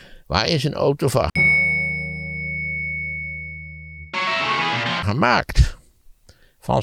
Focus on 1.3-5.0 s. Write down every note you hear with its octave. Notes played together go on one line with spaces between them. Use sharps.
D#2 D#3 F#3 C#7
F#3
A#4 E5
C#3 A3
E3 G#4
A#2
F#2 F3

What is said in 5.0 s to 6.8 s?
gemaakt? Van